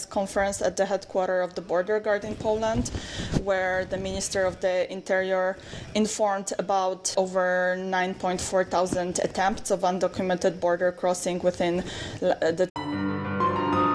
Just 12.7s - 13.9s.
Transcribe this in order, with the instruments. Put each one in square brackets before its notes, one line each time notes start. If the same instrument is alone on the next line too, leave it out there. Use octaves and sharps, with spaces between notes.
[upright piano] D3 B5
G2
D3
G2
F3 C6
D3 A#5
F3 D#6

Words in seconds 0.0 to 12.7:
conference at the headquarters of the border guard in Poland, where the Minister of the Interior informed about over 9.4 thousand attempts of undocumented border crossing within the